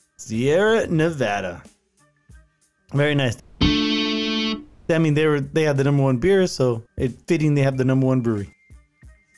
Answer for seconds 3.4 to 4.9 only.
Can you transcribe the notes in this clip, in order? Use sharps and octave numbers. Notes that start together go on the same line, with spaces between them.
A3 D4 F4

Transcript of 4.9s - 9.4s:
I mean, they were they had the number one beer, so it fitting they have the number one brewery.